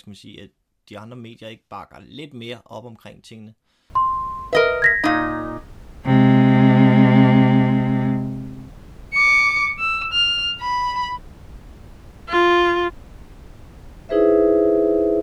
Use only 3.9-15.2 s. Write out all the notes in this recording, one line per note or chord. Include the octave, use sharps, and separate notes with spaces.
C6
A#4 B4 D#5 E5
G#6 A#6 B6
A#2 D#4
C3 G#3
D6 C#7
E6
F6
B5
F4
D#4 E4 G#4 B4 C5 E5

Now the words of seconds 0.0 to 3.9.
skal man sige, at de andre medier ikke bakker lidt mere op omkring tingene.